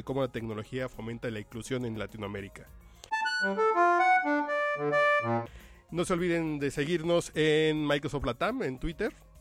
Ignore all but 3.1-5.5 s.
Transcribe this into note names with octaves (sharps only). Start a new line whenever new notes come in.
A5
F#6
G3
A4
F4
F#5
D4
D5
D3
D5
A#2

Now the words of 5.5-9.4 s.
No se olviden de seguirnos en Microsoft Latam, en Twitter,